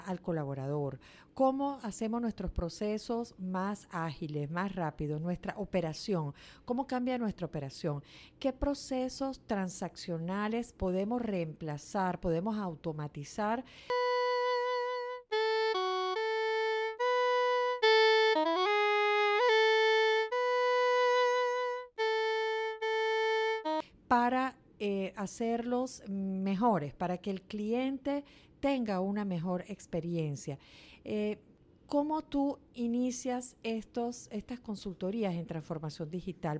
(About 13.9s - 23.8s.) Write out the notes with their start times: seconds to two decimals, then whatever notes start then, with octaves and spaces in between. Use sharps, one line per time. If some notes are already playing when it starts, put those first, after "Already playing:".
Already playing: B4
15.32 A4
15.74 F#4
16.16 A4
17.00 B4
17.83 A4
18.35 D#4
18.45 E4
18.56 F#4
18.66 G#4
19.40 B4
19.49 A4
20.32 B4
21.99 A4
22.82 A4
23.65 D#4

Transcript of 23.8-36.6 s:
para eh, hacerlos mejores, para que el cliente tenga una mejor experiencia. Eh, ¿Cómo tú inicias estos, estas consultorías en transformación digital?